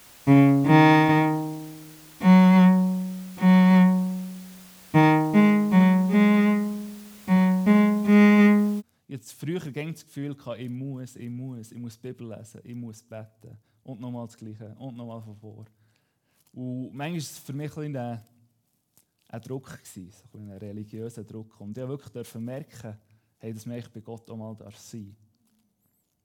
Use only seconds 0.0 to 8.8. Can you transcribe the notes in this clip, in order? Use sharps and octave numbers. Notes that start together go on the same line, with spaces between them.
C#3
D#3
F#3
F#3
D#3
G#3
F#3
G#3
F#3
G#3
G#3